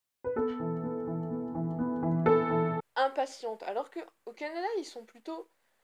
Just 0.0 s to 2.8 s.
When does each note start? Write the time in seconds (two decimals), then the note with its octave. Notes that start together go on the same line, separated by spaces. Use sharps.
0.24 B4
0.36 B3 A4
0.60 E3
0.83 B3
1.07 E3
1.31 B3
1.55 E3
1.79 B3
2.03 E3
2.26 B3 A4
2.50 E3